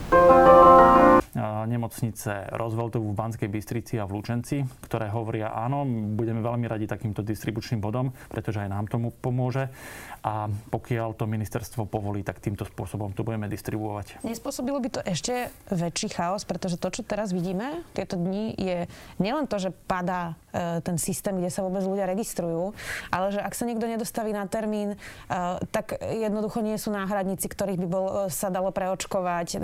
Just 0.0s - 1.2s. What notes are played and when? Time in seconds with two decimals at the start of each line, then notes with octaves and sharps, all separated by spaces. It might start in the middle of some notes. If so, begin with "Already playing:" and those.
0.12 F3 C5
0.29 C4 F4
0.45 F3 D5
0.62 C4 F4
0.78 A#3 A#4
0.95 D4 F4